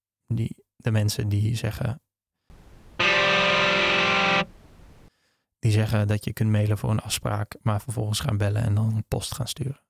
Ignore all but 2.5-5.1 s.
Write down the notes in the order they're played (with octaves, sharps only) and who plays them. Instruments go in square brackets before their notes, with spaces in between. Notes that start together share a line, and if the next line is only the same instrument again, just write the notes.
[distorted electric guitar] F3 G3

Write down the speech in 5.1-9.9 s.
die zeggen dat je kunt mailen voor een afspraak, maar vervolgens gaan bellen en dan een post gaan sturen.